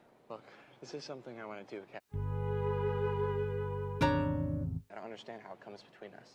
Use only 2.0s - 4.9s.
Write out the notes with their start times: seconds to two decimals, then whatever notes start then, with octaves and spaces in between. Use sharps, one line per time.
2.14 G1 G#4 B4
4.01 G#1 E2 C3 D4 C#5 A#5